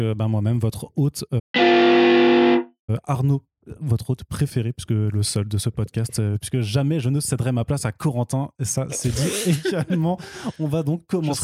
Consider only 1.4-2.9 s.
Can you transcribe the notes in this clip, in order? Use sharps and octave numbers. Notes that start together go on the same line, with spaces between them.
B3 F4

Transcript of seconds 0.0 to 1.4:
euh, bah, moi-même, votre hôte